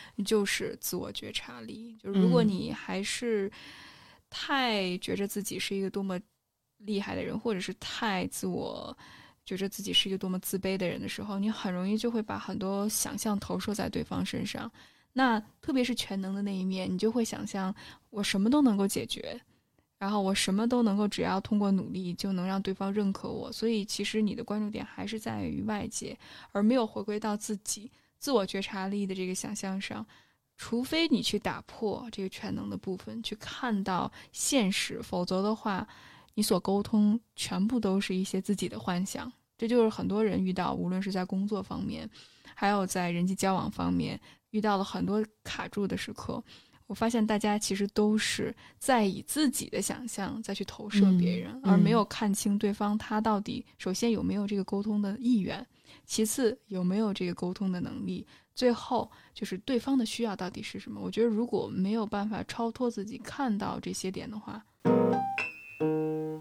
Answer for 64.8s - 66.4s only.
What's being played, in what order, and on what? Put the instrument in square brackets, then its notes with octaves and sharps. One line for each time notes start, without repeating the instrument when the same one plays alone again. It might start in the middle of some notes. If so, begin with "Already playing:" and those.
[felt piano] A#2 F#3 G#3 A#3 B3
G5
D#7 E7
D#3